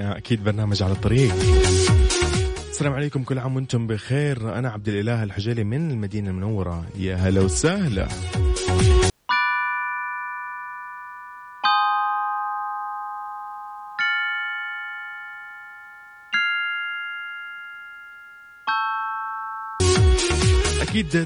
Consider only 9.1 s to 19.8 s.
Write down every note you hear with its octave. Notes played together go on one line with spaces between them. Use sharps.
B5 D6 F#6 A6 D7
G#5 C6 D#6 G6
F6 A6 C#7 F#7
F6 G#6 C7 F7
A5 C#6 E6 G6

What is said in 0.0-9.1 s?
أكيد برنامج على الطريق. السلام عليكم كل عام وأنتم بخير. أنا عبد الإله الحجالي من المدينة المنورة. يا هلا وسهلا.